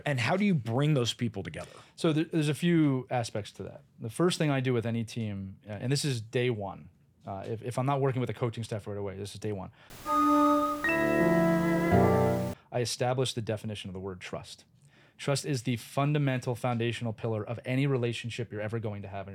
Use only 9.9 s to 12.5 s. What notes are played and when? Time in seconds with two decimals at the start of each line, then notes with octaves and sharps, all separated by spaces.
10.06 D4 D#6
10.84 D2 E4 A#6 E7
11.20 F3
11.91 F#2 B2 G4 A4 D5 F5